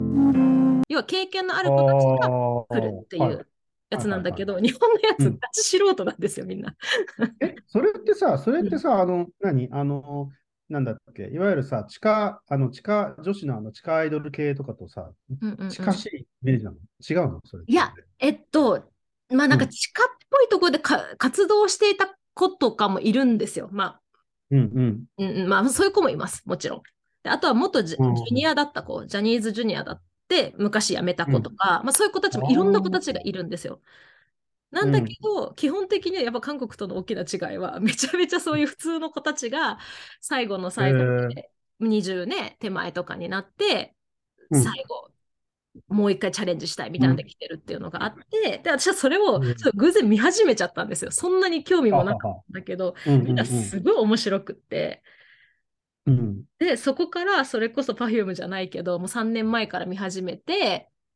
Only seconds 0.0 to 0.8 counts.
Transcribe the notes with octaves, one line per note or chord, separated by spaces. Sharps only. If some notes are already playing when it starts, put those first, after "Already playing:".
Already playing: F2 C3 E3 A3
C#4
D#3 F#3 A#3 C4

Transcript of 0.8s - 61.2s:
要は経験のある子たちが来るっていうやつなんだけど、は日本のやつうん。ガチ素人なんですよ、みんな。え、それってさ、 それってさ、あの、何？あの、なんだっけ、いわゆるさ、地下、あの、地下女子のあの、地下アイドル系とかとさ、近しいイメージなの？違うの？それ。いや、えっと、まあなんかうん。地下っぽいところでか活動していた子とかもいるんですよ。まあ。うんうん。うんうん、まあそういう子もいます、もちろん。であとは元ジュニアだった子、ジャニーズジュニアだって昔辞めた子とか、まあそういう子たちもいろんな子たちがいるんですよ。なんだけど、基本的にはやっぱ韓国との大きな違いは、 めちゃめちゃそういう普通の子たちが 最後の最後まで20ね、手前とかになって、うん。最後、もう一回チャレンジしたいみたいなので来てるっていうのがあって、で、私はそれをうん。ちょっと偶然見始めちゃったんですよ。そんなに興味もなかったんだけど、うんうんみん。なすごい面白くって、うん。で、そこからそれこそ Perfume じゃないけど、もう3年前から見始めて、